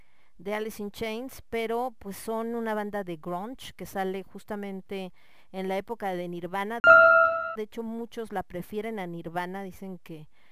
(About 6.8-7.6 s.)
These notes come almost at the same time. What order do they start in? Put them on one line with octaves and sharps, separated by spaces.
F6 E5 E6